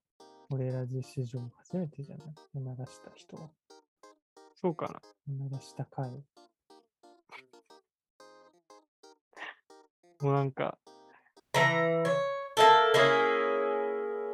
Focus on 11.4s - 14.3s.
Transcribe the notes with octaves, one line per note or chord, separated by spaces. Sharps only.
E3 A#5
C#5
A#3 E4 A4
A#3 C#4 E4 G#4